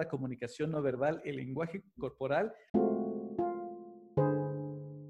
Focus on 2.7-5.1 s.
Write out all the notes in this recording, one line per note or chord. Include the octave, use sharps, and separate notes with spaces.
G#3 A3 C4 F4 F#4
F4
D3 G#4 B4 C5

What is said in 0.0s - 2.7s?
la comunicación no verbal, el lenguaje corporal,